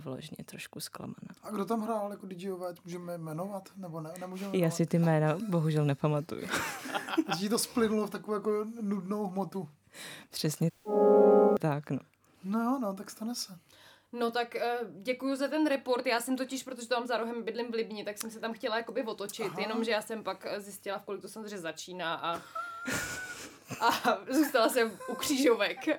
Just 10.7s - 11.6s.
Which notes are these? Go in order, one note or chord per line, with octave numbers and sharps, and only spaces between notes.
G3 G#3 A#3 C4 C#4 G#4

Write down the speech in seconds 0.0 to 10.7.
vložně trošku zklamaná. A kdo tam hrál jako DJové, můžeme jmenovat? Nebo ne, nemůžeme Já jmenovat? si ty jména bohužel nepamatuju. Že ti to splynulo v takovou jako nudnou hmotu. Přesně